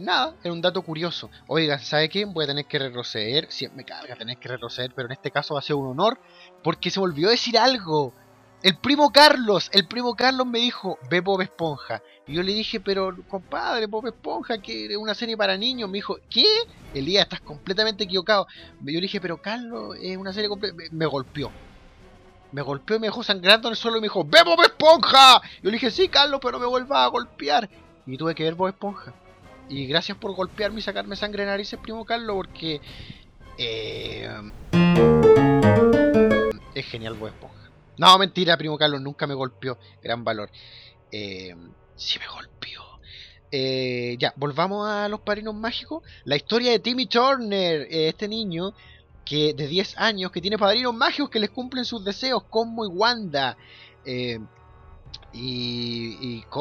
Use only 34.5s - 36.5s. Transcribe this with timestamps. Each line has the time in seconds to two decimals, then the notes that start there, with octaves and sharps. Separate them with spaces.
34.73 F3
34.96 D#2
35.23 A4
35.36 C#3
35.62 G#2
35.76 A#3
35.93 D4
36.14 A3
36.31 C#5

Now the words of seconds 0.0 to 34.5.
nada, era un dato curioso. Oigan, ¿sabe qué? Voy a tener que retroceder. Siempre me carga tener que retroceder, pero en este caso va a ser un honor porque se me olvidó decir algo. El primo Carlos, el primo Carlos me dijo, ve Bob Esponja. Y yo le dije, pero compadre, Bob Esponja, que es una serie para niños. Me dijo, ¿qué? Elías, estás completamente equivocado. Yo le dije, pero Carlos, es una serie completa. Me, me golpeó. Me golpeó y me dejó sangrando en el suelo y me dijo, ¡Ve Bob Esponja! Yo le dije, sí, Carlos, pero me vuelva a golpear. Y tuve que ver Bob Esponja. Y gracias por golpearme y sacarme sangre de narices, primo Carlos, porque eh,